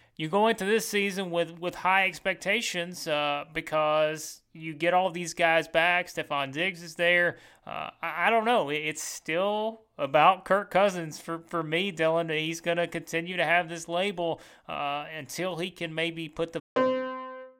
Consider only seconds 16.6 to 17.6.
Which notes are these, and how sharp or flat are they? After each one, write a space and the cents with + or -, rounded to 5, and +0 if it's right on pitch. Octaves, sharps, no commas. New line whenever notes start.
C4 -25